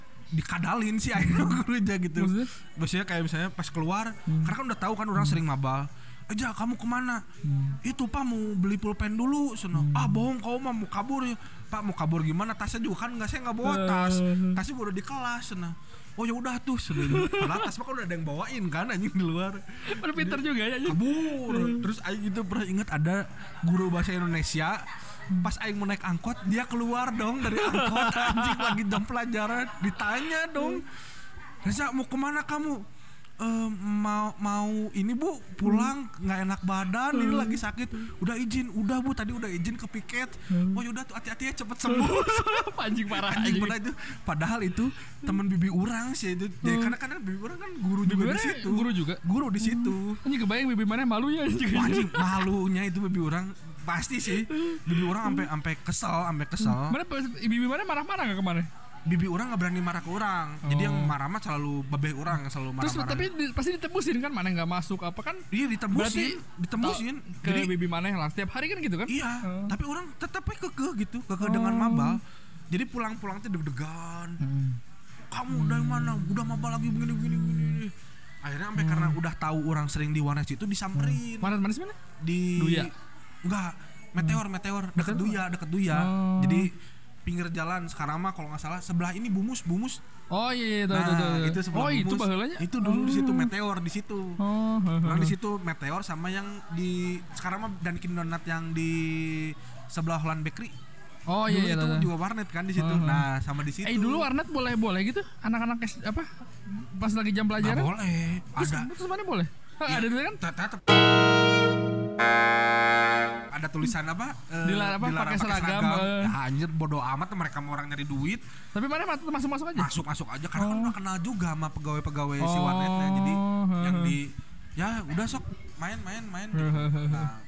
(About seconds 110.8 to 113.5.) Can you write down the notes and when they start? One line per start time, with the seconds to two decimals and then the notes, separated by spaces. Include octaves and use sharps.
110.88 A#2 F#3 G#3 E4 A#4 E5 F#5
112.19 A#2 C6